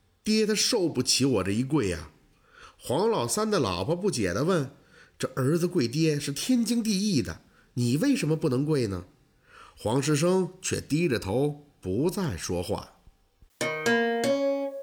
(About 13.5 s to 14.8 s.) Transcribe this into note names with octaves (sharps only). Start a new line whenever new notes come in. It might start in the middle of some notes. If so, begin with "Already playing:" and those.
D#3
A#3
C#4